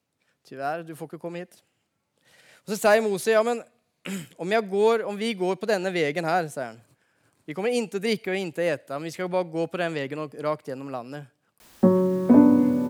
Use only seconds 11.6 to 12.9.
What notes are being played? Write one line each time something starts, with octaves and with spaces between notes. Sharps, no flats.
F#3
B3 D4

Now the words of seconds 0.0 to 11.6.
tyvärr, du får ikke komme hit. Og Så sier Mose ja, men om, går, om vi går på denne veien her, sier han Vi kommer ikke drikke og ikke ete, men vi skal bare gå på den veien og rakt gjennom landet.